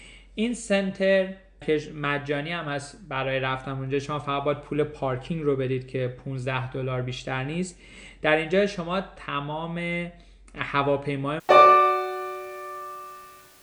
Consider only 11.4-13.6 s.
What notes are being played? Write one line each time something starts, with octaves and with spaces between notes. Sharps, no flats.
F#4 D5 D6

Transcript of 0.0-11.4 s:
این سنتر که مجانی هم هست برای رفتن اونجا شما فقط باید پول پارکینگ رو بدید که 15 دلار بیشتر نیست. در اینجا شما تمام هواپیمای